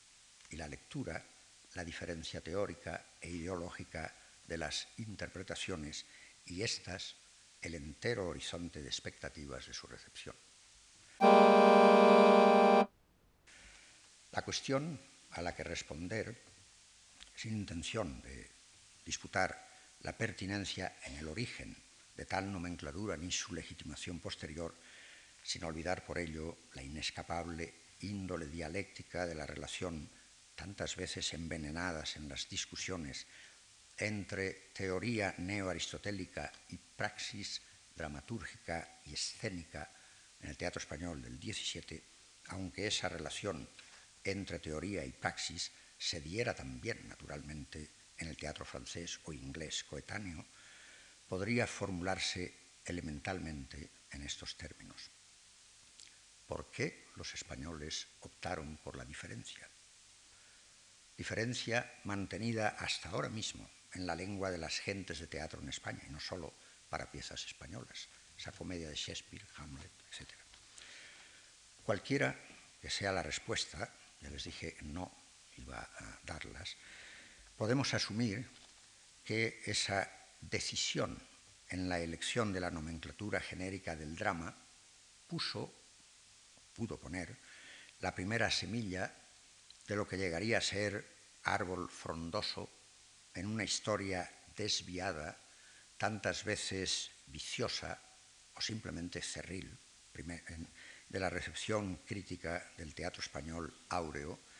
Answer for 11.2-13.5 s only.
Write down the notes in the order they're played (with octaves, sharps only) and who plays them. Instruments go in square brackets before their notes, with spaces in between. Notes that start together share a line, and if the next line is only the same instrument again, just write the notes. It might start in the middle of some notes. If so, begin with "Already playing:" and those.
[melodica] G3 G#3 A#3 G5